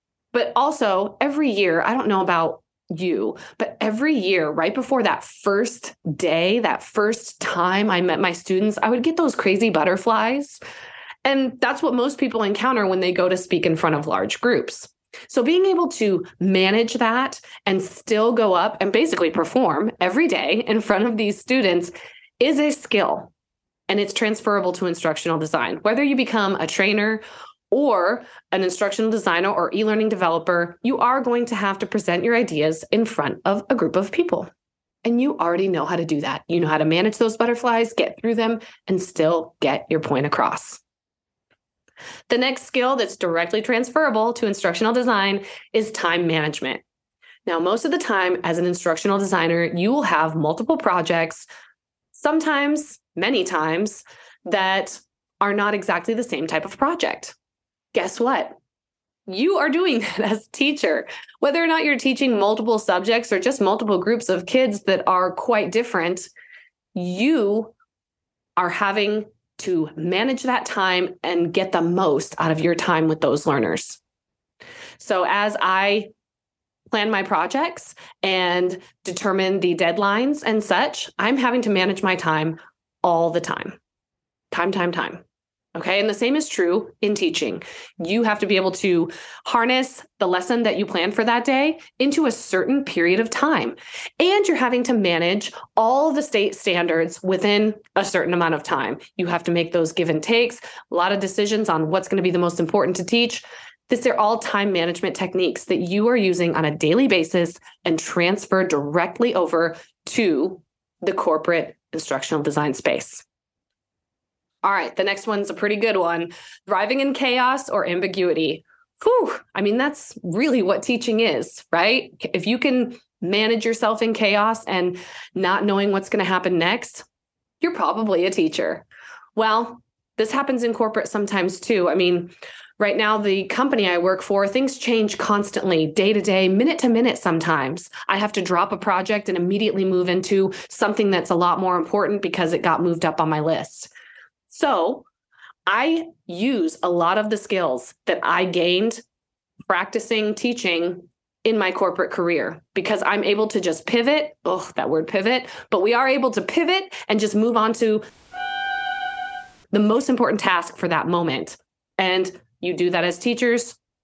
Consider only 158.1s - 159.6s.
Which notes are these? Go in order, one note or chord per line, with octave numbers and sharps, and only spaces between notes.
F#5 G5